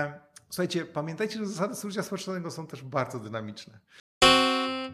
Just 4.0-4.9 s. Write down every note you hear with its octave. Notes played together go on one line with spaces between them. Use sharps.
C4 F#4